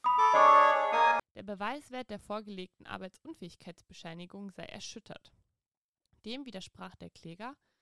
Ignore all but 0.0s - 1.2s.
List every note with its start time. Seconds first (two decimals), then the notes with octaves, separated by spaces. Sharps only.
0.04 B5 D#6
0.18 A4 D6
0.34 D4 G#4 C#5 D#5 C#6 D6
0.92 A#3 G#5 D#6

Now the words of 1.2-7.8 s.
der Beweiswert der vorgelegten Arbeitsunfähigkeitsbescheinigung sei erschüttert. Dem widersprach der Kläger,